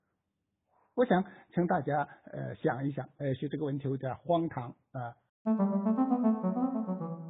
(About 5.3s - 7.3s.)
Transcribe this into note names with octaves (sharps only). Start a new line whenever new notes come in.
A3
G3
G3
A3
C4
B3
A3
F#3
B3
C4
A3
F#3
E3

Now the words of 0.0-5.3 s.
我想请大家呃想一想，呃，许这个问题有点荒唐啊。